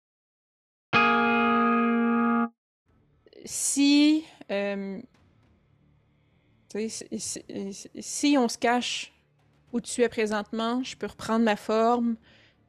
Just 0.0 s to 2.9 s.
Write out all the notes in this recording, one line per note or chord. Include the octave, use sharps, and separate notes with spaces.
A#3 G#4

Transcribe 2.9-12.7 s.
si, euh, tu sais, si, si- si on se cache où tu es présentement, je peux reprendre ma forme